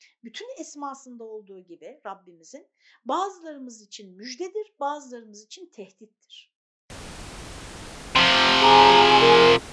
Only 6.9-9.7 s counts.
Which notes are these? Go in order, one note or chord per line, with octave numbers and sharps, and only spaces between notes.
C3 F3
G#4 G#5 A#5
A#4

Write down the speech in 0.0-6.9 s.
bütün esmasında olduğu gibi Rabbimizin bazılarımız için müjdedir, bazılarımız için tehdittir.